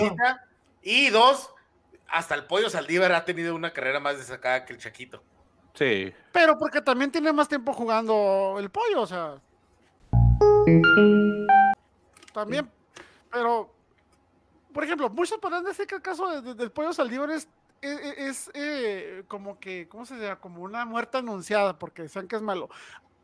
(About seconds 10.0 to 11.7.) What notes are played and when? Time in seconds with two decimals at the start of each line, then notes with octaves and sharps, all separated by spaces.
10.13 A#1
10.41 G#4
10.67 E3
10.84 F6
10.97 G#3
11.49 G5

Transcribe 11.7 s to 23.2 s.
También. Pero, por ejemplo, muchos podrán decir que el caso de- de- del pollo Saldívar es, es, es, eh, como que, ¿cómo se llama? Como una muerte anunciada, porque decían que es malo.